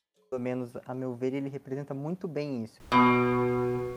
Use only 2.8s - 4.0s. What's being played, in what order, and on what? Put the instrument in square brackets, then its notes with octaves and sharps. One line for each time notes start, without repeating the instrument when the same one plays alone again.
[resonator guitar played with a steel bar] B2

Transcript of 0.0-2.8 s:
pelo menos a meu ver, ele representa muito bem isso.